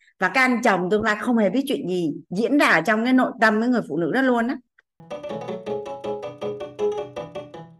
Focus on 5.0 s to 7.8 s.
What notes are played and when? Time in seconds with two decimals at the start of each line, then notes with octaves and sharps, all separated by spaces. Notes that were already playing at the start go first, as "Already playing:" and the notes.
Already playing: E3
5.11 B3 D4
5.24 D4
5.29 E3 A3 C#4
5.41 B3
5.48 F#3 A3
5.67 G#2 A3 C#4
5.86 C#4 E4
6.04 G#2 C#4 E4
6.23 B3 D4
6.42 G#2 B3 D4
6.60 D4 F#4
6.79 G#2 E4 G#4
6.92 G#4
6.98 D4 F#4
7.17 E3 B3 D4
7.35 D4 F#4
7.54 E3